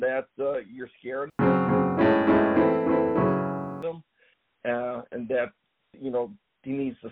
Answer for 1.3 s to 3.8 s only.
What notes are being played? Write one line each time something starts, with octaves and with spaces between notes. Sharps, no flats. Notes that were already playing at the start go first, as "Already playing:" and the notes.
C#3 F#3 C4
C#3 F#3 C4
A2 G#3 C#4 E4
A2 G#3 C#4 E4
E3 A3 C4 E4
E3 A3 C4 E4
C#3 F#3 C#4 E4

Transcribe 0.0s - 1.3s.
that uh, you're scaring